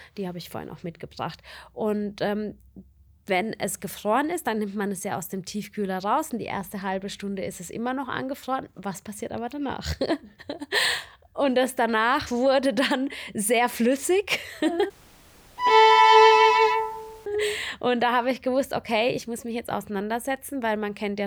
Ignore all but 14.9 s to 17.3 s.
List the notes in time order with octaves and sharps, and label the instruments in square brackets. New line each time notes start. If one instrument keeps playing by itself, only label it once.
[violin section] A4 B5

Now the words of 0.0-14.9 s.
Die habe ich vorhin auch mitgebracht. Und ähm, wenn es gefroren ist, dann nimmt man es ja aus dem Tiefkühler raus und die erste halbe Stunde ist es immer noch angefroren. Was passiert aber danach? Und das danach wurde dann sehr flüssig.